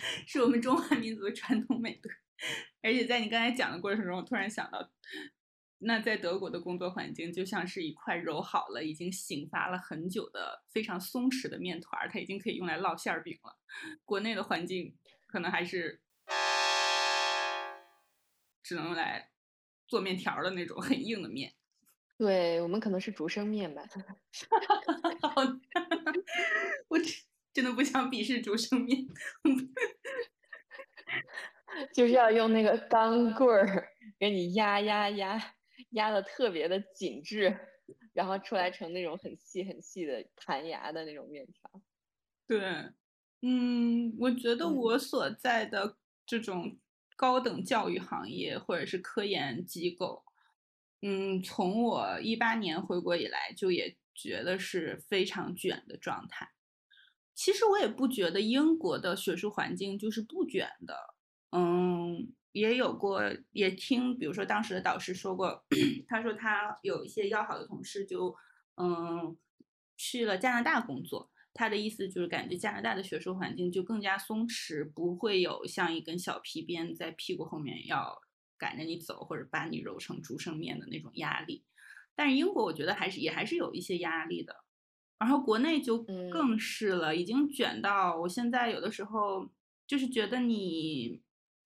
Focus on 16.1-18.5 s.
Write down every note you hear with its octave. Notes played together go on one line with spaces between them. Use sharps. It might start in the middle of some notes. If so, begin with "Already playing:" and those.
F4 G4 C#5 D#5 G#5 A5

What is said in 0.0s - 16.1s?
是我们中华民族的传统美德。而且在你刚才讲的过程中，我突然想到，那在德国的工作环境就像是一块揉好了、已经醒发了很久的非常松弛的面团，它已经可以用来烙馅儿饼了。国内的环境可能还是。